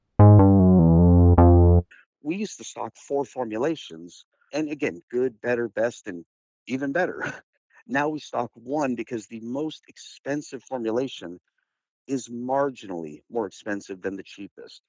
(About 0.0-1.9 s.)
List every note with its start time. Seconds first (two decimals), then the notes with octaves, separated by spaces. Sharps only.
0.19 G#2
0.39 G2
0.59 F#2
0.79 E2
0.99 F2
1.38 F2